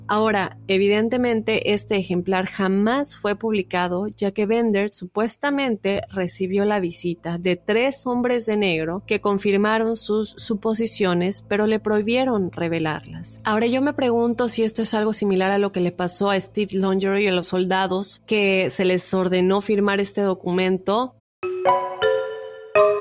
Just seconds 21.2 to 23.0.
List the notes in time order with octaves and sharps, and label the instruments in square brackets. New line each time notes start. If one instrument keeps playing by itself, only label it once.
[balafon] F#4
[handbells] C#5 F#5 B5
[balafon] A4 C5
[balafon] G#4 C6 D6 [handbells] D#5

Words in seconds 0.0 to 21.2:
Ahora, evidentemente, este ejemplar jamás fue publicado, ya que Bender supuestamente recibió la visita de tres hombres de negro que confirmaron sus suposiciones, pero le prohibieron revelarlas. Ahora yo me pregunto si esto es algo similar a lo que le pasó a Steve Longer y a los soldados que se les ordenó firmar este documento.